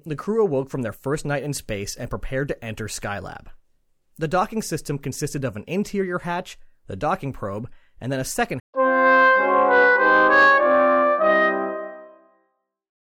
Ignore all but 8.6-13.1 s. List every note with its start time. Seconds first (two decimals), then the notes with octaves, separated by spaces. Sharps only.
8.77 C4 F4 C5
9.37 G#3 C#4 F#4
9.67 B4
9.97 G#3 C4 D#4 G4 C5
10.28 C#5
10.58 C4 F4 D5
11.19 G3 C4 E4 D#5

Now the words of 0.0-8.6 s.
the crew awoke from their first night in space and prepared to enter Skylab. The docking system consisted of an interior hatch, the docking probe, and then a second